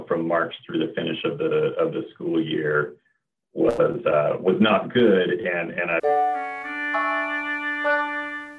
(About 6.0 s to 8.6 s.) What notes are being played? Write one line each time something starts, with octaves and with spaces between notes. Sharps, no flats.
D4 A4 D5 F#5
C#4
D4
E5 G#5 C#6 E6
D5 A5 D6 F#6